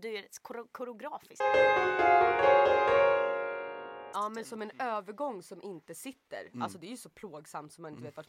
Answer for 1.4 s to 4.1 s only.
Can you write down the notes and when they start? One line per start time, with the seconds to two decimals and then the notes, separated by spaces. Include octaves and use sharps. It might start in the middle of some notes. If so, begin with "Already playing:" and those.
Already playing: G#4 C5
1.54 G#4 C5
1.76 F#4
1.99 F4 G#4
2.21 F#4 A#4
2.39 C#5
2.43 G#4 C5
2.65 G#4 C5
2.87 A#4 C#5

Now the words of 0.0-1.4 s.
du är kore- koreografiskt.